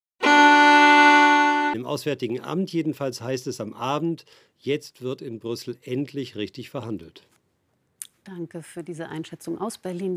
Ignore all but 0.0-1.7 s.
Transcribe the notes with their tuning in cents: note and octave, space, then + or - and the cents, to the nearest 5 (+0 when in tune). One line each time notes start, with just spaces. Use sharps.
D4 +0 F#4 +0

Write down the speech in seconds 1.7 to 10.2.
Im Auswärtigen Amt jedenfalls heißt es am Abend, jetzt wird in Brüssel endlich richtig verhandelt. Danke für diese Einschätzung aus Berlin.